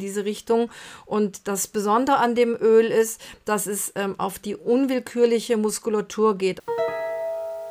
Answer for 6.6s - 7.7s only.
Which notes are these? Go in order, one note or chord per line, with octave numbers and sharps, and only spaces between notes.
A#4
E5
G#4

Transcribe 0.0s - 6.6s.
diese Richtung. Und das Besondere an dem Öl ist, dass es ähm, auf die unwillkürliche Muskulatur geht.